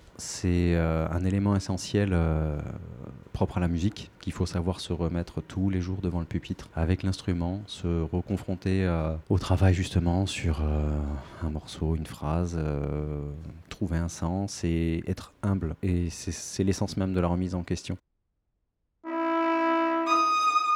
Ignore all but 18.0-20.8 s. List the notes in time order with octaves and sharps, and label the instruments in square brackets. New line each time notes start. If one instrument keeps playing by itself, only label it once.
[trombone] E4
[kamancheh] D#6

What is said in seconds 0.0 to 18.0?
C'est un élément essentiel propre à la musique qu'il faut savoir se remettre tous les jours devant le pupitre avec l'instrument, se reconfronter euh, au travail justement sur euh, un morceau, une phrase, euh, trouver un sens et être humble. Et c'est- l'essence même de la remise en question.